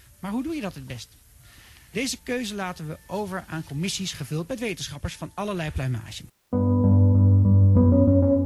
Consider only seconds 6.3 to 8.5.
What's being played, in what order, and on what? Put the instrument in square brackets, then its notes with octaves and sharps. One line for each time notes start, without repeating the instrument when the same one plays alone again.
[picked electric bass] G2 B3
G2
G2
G2
F#2 B3
C#4
F#2 C#4
C#4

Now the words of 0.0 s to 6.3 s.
Maar hoe doe je dat het best? Deze keuze laten we over aan commissies gevuld met wetenschappers van allerlei pluimage.